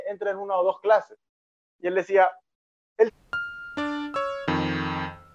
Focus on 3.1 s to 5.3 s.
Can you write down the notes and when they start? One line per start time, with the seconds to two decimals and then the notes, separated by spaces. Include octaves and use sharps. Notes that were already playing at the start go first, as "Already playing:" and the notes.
3.33 F6
3.77 D4 D5
4.14 C#5 E6
4.48 F2 D#3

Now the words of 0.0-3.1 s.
entra en una o dos clases. Y él decía, el